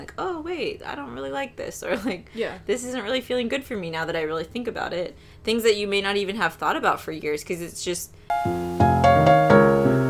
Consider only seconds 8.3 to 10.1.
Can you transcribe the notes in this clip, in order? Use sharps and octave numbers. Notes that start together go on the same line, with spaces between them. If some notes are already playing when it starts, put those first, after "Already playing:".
Already playing: F5 G#5
F2
F1 F5 G#5
C#5 F5
D#3
C#5 F5
C#2 A#4 C#5
C3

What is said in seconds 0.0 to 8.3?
Like, oh wait, I don't really like this, or like, Yeah. this isn't really feeling good for me now that I really think about it. Things that you may not even have thought about for years because it's just